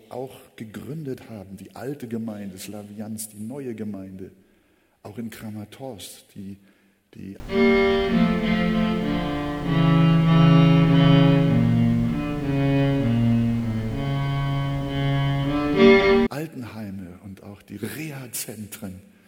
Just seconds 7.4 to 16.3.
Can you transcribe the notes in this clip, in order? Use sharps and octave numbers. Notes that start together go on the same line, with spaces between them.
G3 A#3
F3 A3
F3 A3
F3 A3
D3 F3
C#3 E3
C#3 E3
C#3 E3
A#2
D3
C#3
A#2
A2
C#3
C#3
D3
G3 A#3